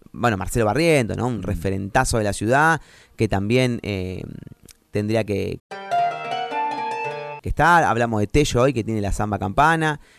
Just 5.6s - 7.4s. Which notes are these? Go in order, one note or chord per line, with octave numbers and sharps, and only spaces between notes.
G3 G5
F5
D#3
E5
A#3
F#5
D4 A5
G#5
A#3
A5
D3
G#5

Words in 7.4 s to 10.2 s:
que estar. Hablamos de Tello hoy, que tiene la samba campana.